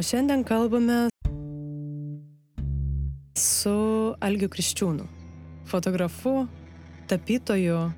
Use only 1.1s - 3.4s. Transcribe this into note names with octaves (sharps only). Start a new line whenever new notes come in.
D3
C#2